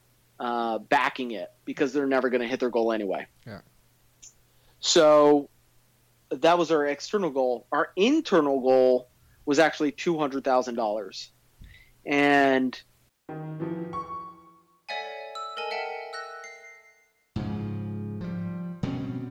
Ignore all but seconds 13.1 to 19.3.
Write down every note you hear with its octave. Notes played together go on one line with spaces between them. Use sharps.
D#3
E3 F3
C#6
A4 C#5 D5 E5 F#5 G#5
E6
A4 A#4 D#5 G#5 A5
A#4 E5 F#5 G5 A5
E6 F#6 A#6
C7
G#2 C#3 F3
F3 G3
B2 G3 C4 C#4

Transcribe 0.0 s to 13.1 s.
uh, backing it? Because they're never going to hit their goal anyway. Yeah. So that was our external goal. Our internal goal was actually $200,000. And